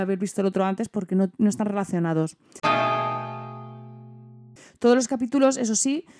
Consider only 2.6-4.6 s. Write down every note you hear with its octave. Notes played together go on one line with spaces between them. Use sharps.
B2 A3 G#4 F5 G5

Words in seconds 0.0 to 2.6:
haber visto el otro antes porque no, no, están relacionados.